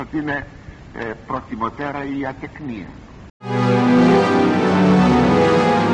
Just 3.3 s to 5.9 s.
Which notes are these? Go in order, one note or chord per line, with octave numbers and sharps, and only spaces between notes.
B2 G3 B3 G#4
G#2 F3 G#3 B3 G4
F#2 D#3 G3
G2 D3 F#3 A3 A4
D#2 C#3 F#3 B3 A4
G#2 E3 G3 B3 G#4
G#2 F3 A#3